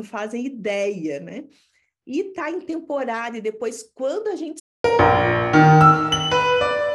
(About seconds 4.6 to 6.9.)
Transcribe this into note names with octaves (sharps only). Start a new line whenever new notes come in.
A#4
A#1
D#3
E6
F#7
B4
D5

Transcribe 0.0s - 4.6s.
fazem ideia, né?" E tá em temporada e depois quando a gente